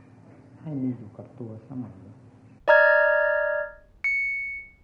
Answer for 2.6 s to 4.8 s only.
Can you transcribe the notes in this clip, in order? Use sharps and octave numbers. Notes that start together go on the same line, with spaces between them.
D5 D#5 A#5 F6 G#6
C#7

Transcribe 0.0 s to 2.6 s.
ให้มีอยู่กับตัวเสมอ